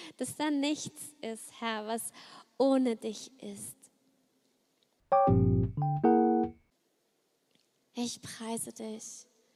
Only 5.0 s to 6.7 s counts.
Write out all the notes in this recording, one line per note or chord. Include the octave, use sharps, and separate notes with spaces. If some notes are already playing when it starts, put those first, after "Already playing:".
C#5 G5 D6
G1 G2 A#2 F3 C4 G4
D3 G5
A#3 E4 G#4 A#4 F#5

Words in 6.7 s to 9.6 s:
Ich preise dich,